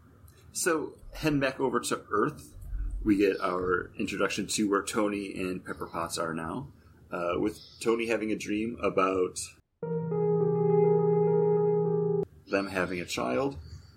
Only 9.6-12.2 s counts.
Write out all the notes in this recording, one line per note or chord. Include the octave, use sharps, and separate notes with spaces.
E3 A#4
C3
G#4
E3
G#4
C3 G4
G#4
E3
G#4
C3
A#4
E3 G#4
G#4
C3
A#4
E3 G#4
C3 G#4
E3
G4
C3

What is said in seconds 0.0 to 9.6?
so heading back over to Earth, we get our introduction to where Tony and Pepper Potts are now. Uh, with Tony having a dream about